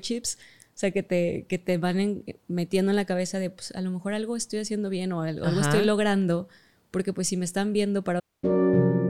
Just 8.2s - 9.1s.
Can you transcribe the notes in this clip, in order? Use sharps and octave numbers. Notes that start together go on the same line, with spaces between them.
F#3 C#4 F#4 A#4 D5
C3 F3 A#4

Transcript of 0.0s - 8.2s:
chips, o sea, que te, que te van metiendo en la cabeza de, pues a lo mejor algo estoy haciendo bien o algo, algo estoy logrando, porque pues si me están viendo para